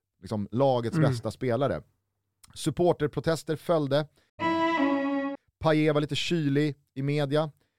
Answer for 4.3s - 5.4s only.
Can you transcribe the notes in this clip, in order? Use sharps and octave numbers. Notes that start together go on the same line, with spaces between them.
E4
C#4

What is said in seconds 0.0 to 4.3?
liksom lagets Mm. bästa spelare. Supporterprotester följde,